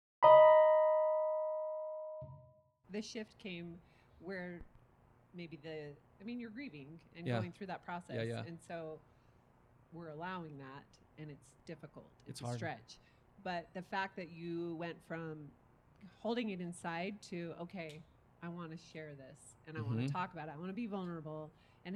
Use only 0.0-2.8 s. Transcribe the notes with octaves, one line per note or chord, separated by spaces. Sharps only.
D#5 A#5 B5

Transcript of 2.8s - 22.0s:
the shift came where maybe the, I mean, you're grieving and Yeah. going through that process. Yeah, yeah. And so we're allowing that, and it's difficult. It's, It's a hard. stretch. But the fact that you went from holding it inside to, okay, I want to share this and I want Mhm. to talk about it. I want to be vulnerable and